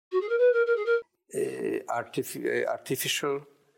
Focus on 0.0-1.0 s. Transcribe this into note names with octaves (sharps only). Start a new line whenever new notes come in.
F#4
G#4
A#4
B4
A#4
A#4
G#4
A#4